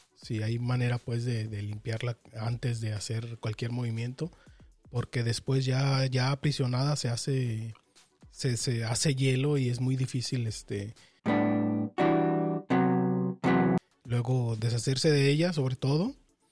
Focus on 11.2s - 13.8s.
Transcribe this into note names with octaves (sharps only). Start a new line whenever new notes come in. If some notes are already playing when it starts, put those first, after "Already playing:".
A2 G3 B3 D4
E3 G3 D4 F#4
C3 F#3 B3
E2 C3 F#3 B3